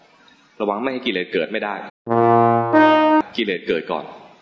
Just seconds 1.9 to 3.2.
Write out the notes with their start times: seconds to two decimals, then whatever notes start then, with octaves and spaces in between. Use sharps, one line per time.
2.08 A#2
2.73 D#4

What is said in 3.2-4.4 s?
กิเลสเกิดก่อน